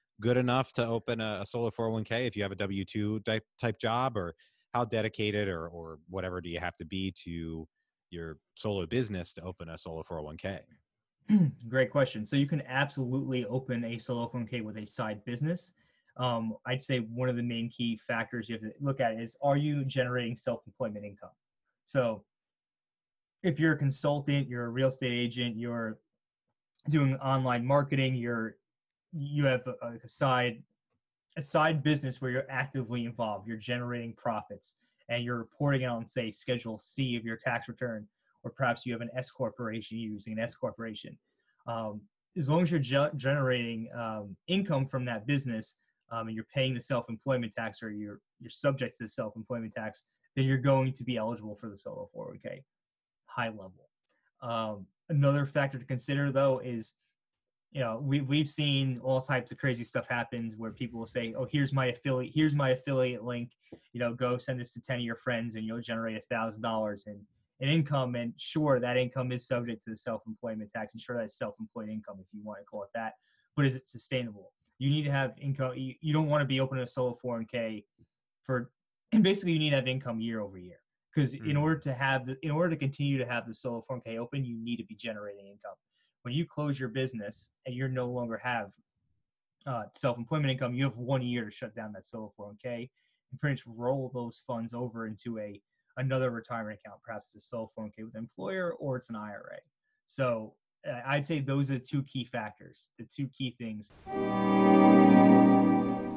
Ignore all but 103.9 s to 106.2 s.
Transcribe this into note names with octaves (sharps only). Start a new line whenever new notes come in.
A#2 G3 B3 C#4 D#4 G4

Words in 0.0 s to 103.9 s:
good enough to open a, a solo 401k if you have a W 2 type, type job? Or how dedicated or, or whatever do you have to be to your solo business to open a solo 401k? Great question. So you can absolutely open a solo 401k with a side business. Um, I'd say one of the main key factors you have to look at is are you generating self-employment income? So if you're a consultant, you're a real estate agent, you're doing online marketing, you're you have a, a side a side business where you're actively involved, you're generating profits, and you're reporting on, say, Schedule C of your tax return, or perhaps you have an S corporation using an S corporation. Um, as long as you're ge- generating um, income from that business um, and you're paying the self-employment tax or you're you're subject to the self-employment tax, then you're going to be eligible for the solo 401k high level. Um, another factor to consider though is you know we, we've seen all types of crazy stuff happens where people will say oh here's my affiliate here's my affiliate link you know go send this to 10 of your friends and you'll generate a thousand dollars in, in income. And sure that income is subject to the self-employment tax and sure that's self-employed income if you want to call it that but is it sustainable? You need to have income you, you don't want to be opening a solo 401k for and basically you need to have income year over year because mm-hmm. in order to have the in order to continue to have the solo 401k open you need to be generating income when you close your business and you no longer have uh, self-employment income, you have one year to shut down that solo 401k and pretty much roll those funds over into a another retirement account, perhaps it's a solo 401k with an employer or it's an IRA. So uh, I'd say those are the two key factors, the two key things.